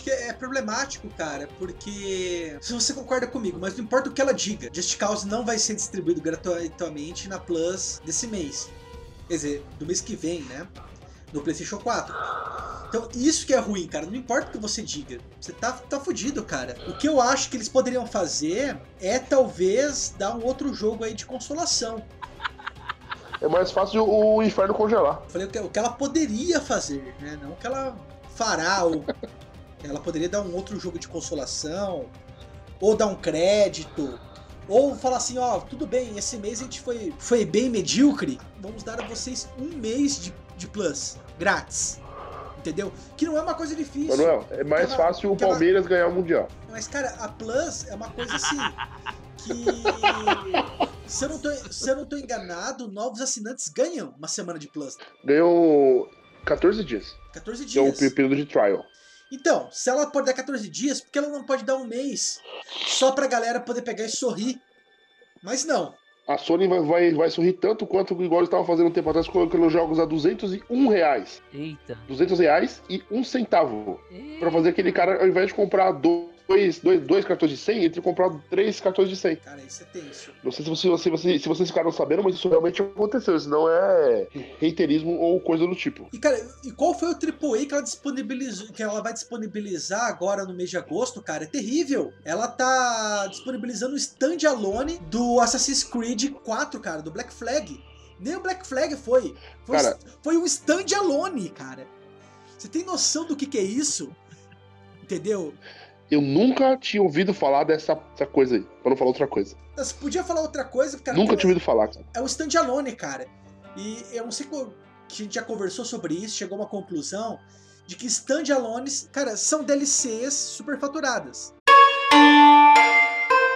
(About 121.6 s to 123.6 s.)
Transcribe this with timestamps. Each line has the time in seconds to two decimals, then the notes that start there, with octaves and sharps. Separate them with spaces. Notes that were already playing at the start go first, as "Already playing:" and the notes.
121.68 C#5
122.11 D4
122.76 F5
123.30 C5